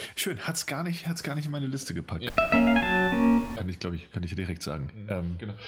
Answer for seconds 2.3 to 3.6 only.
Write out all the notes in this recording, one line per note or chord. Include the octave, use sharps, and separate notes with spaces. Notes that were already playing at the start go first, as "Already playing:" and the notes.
E5
A#3 C#4 E5
F5
G#5
F#3 A5
A#3 C#4